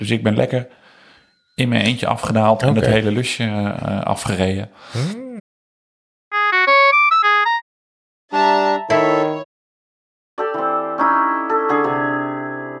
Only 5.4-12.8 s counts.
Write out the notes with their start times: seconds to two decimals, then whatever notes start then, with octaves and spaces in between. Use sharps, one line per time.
6.32 G#4
6.52 F#4
6.67 C#5
6.92 D6
7.11 E6
7.23 G#4
7.45 A#5
8.33 G3 D4 E5 A5 A#5
8.90 D#3 E4 A4 C#5
10.38 G4 A4 D5
10.54 E3 C4
10.98 C#4 D#4 E4
11.49 A4
11.69 D3 G#4
11.84 C3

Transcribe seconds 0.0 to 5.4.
Dus ik ben lekker in mijn eentje afgedaald en het hele lusje eh, afgereden. Hmm.